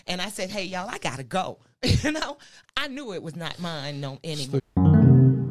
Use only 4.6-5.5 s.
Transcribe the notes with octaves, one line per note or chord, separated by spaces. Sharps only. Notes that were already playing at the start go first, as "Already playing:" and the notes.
F#2
D#3
A3
C3